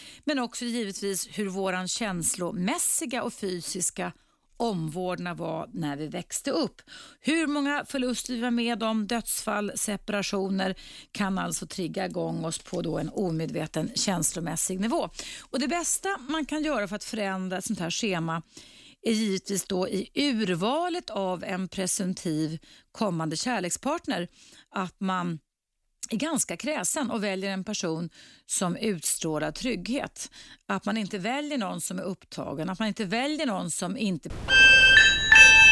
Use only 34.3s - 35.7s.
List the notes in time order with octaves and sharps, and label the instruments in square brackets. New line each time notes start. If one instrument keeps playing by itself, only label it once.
[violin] G6 E7
[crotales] A6
[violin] A5 G6 [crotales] A6 E7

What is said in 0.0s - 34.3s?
men också givetvis hur våran känslomässiga och fysiska omvårdnad var när vi växte upp. Hur många förluster vi var med om, dödsfall, separationer kan alltså trigga igång oss på då en omedveten känslomässig nivå. Och Det bästa man kan göra för att förändra ett sånt här schema är givetvis då i urvalet av en presumtiv kommande kärlekspartner att man är ganska kräsen och väljer en person som utstrålar trygghet. Att man inte väljer någon som är upptagen, att man inte väljer någon som inte